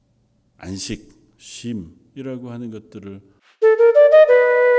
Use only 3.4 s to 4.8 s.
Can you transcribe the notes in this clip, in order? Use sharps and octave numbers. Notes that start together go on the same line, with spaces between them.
A4
A#4
D5
D#5
B4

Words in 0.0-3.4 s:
안식, 쉼이라고 하는 것들을